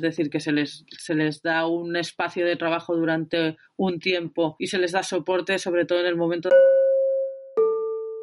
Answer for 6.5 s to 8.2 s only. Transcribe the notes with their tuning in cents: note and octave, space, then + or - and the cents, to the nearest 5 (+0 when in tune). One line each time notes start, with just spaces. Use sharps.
C5 +45
A4 +15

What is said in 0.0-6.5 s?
decir, que se les, se les da un espacio de trabajo durante un tiempo y se les da soporte, sobre todo en el momento